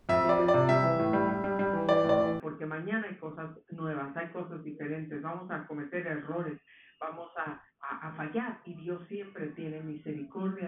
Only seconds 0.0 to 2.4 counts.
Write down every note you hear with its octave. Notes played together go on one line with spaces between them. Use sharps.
F2 E5
F3
D5
F3
D5
C3
G3 E5
E3
A2
G3
G3
G3
G3
E3
E3 D5
A2
D5
E3